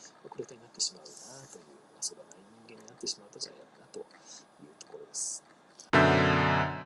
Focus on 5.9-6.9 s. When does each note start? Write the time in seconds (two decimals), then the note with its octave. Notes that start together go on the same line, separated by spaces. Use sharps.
5.93 F#2 B2 D3 D4 E5 G6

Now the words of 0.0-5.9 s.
コレクターになってしまうなという、遊ばない人間になってしまうとじゃないかなというところです。